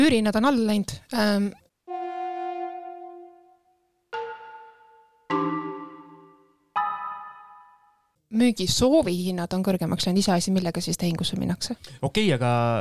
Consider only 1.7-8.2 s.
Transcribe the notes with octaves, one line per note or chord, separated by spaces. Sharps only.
F4 F#5
A#4 A5
E3 D4 D#4 G4 A5 D6
G#5 B5 D#6 E6 A6